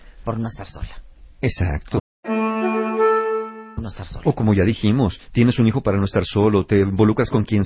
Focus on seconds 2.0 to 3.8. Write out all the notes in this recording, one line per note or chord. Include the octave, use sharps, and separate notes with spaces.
A3
F#4
A4
A4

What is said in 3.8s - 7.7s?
O no estar solo. O como ya dijimos, tienes un hijo para no estar solo, te involucras con quien